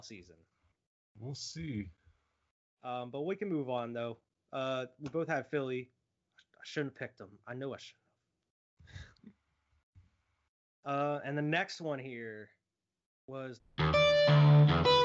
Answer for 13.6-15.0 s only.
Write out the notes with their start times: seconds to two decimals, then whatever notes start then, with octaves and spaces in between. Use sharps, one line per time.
13.79 D#2
13.94 D5
14.28 D2
14.70 E2
14.86 B4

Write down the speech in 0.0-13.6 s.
season. We'll see. Um, but we can move on though. Uh, we both have Philly. I shouldn't have picked them. I know I should have. uh, and the next one here was